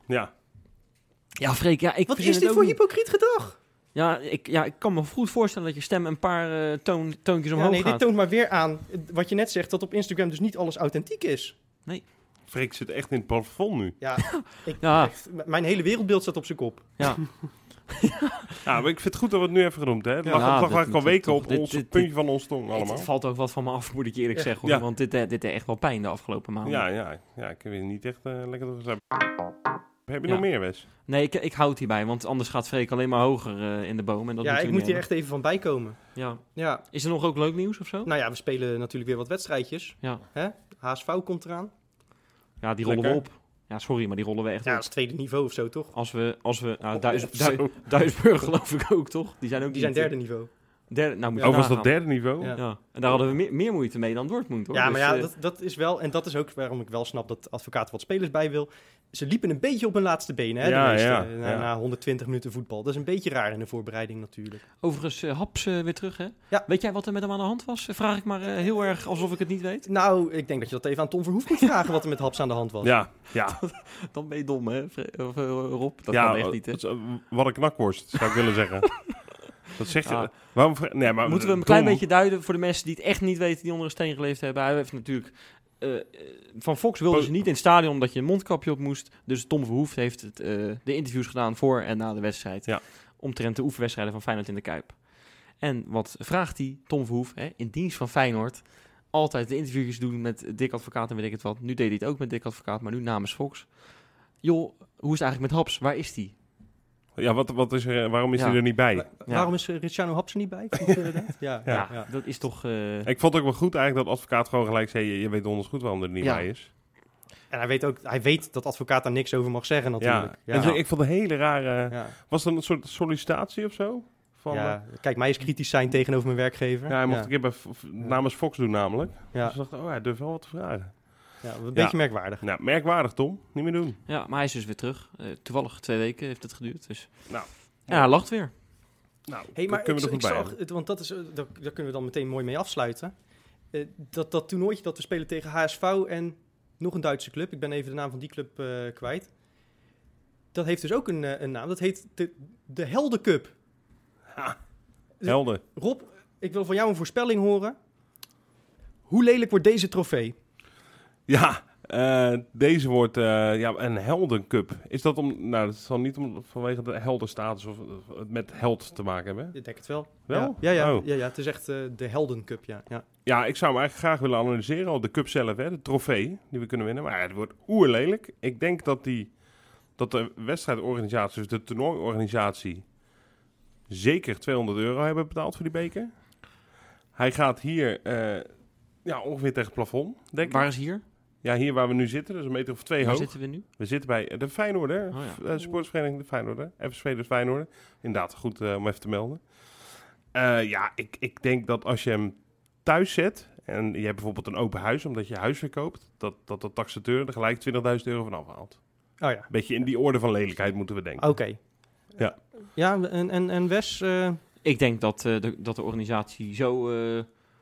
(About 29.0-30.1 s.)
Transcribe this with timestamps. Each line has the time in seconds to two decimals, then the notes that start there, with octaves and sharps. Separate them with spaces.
29.11 C3 D#3 G#3
29.21 C4 D#4
29.39 F2
29.65 C3 D#3 G#3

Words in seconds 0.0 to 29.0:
Ja. Ja, Freek, ja, ik Wat is dit voor niet. hypocriet gedrag? Ja ik, ja, ik kan me goed voorstellen dat je stem een paar eh, toon, toontjes Ja, omhoog nee, dit gaat. toont maar weer aan wat je net zegt, dat op Instagram dus niet alles authentiek is. Freek zit echt in het plafond nu. Ja, ik, Ja. echt, m- mijn hele wereldbeeld staat op zijn kop. Ja, Ja, maar ik vind het goed dat we het nu even genoemd hebben. Het lag, Ja, het lag eigenlijk al weken op ons dit- puntje van ons tong het, allemaal. het valt ook wat van me af, moet ik je eerlijk Ja. zeggen. Hoor. Ja. Want dit, eh, dit deed echt wel pijn de afgelopen maanden. Ja, ja, ja, ik heb weer niet echt eh, lekker doorgezet.